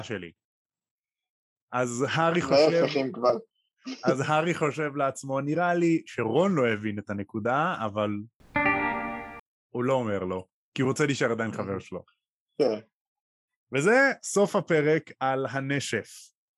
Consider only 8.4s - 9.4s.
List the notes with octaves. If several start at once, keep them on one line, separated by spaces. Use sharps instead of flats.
D4
G4
A#3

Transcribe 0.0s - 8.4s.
שלי. אז הארי חושב, כבר. אז הארי חושב לעצמו, נראה לי שרון לא הבין את הנקודה, אבל